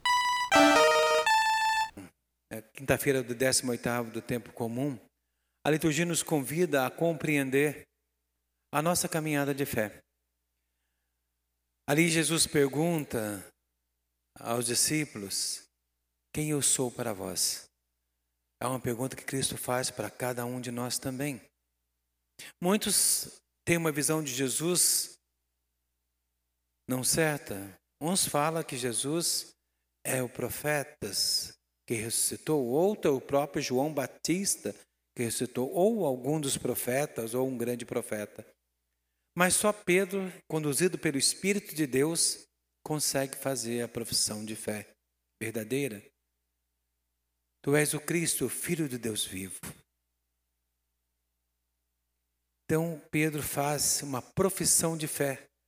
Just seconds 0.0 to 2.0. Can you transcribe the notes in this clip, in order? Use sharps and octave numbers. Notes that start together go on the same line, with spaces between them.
B5
D4 E5 G5
A#4 D#5
A5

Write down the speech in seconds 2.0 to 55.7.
é, quinta-feira do 18 do tempo comum, a liturgia nos convida a compreender a nossa caminhada de fé. Ali Jesus pergunta aos discípulos: Quem eu sou para vós? É uma pergunta que Cristo faz para cada um de nós também. Muitos têm uma visão de Jesus não certa. Uns falam que Jesus é o profeta que ressuscitou, outro é o próprio João Batista que ressuscitou, ou algum dos profetas, ou um grande profeta. Mas só Pedro, conduzido pelo Espírito de Deus, consegue fazer a profissão de fé verdadeira. Tu és o Cristo, o Filho de Deus vivo. Então Pedro faz uma profissão de fé